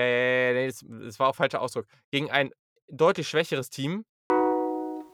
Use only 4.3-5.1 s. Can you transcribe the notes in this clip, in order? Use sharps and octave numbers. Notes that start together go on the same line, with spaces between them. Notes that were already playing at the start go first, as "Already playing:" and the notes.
Already playing: D#4 F#4 B4